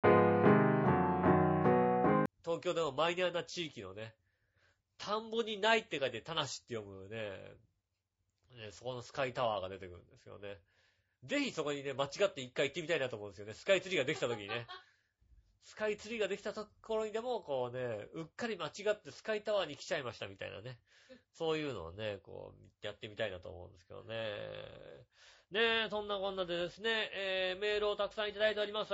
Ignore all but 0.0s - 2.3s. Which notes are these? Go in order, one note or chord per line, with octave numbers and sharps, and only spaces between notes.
G#2 F3 G#3 B3
C3 D#3 G#3
F2 D3 F#3 A#3
F#2 D#3 F#3
B2 F#3 B3
D#3 G#3 C4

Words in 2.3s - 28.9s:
東京でもマイナーな地域のね、田んぼにないって書いて田無って読むね、ね、そこのスカイタワーが出てくるんですよね。ぜひそこにね、間違って一回行ってみたいなと思うんですよね。スカイツリーができた時にね。スカイツリーができたところにでも、こうね、うっかり間違ってスカイタワーに来ちゃいましたみたいなね。そういうのをね、こう、やってみたいなと思うんですけどね。ねえ、そんなこんなでですね、えー、メールをたくさんいただいております。